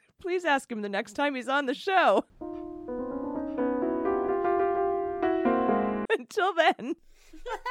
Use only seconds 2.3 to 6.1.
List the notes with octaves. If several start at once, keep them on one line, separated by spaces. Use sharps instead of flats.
D#4 F4
B3
C4
C#4
D4
C#4 D#4
B3 C#4
E4 F#4
F4 G4
F4 G4
F4 G4
F4 G4
F4 G4
E4 F#4
A#3 C4
G#3 A#3